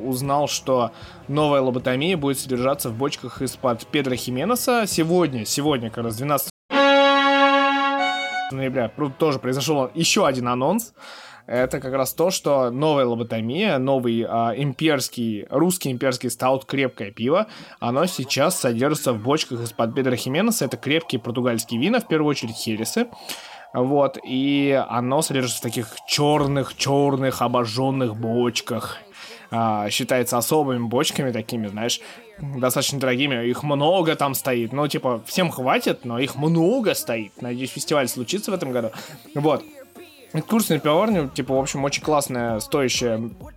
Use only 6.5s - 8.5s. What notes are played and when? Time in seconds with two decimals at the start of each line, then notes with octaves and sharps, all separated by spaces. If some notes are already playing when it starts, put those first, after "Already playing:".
6.71 C#4 C#5
8.00 F#5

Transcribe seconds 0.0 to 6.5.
узнал, что новая лоботомия будет содержаться в бочках из-под Педро Хименеса. Сегодня, сегодня, как раз 12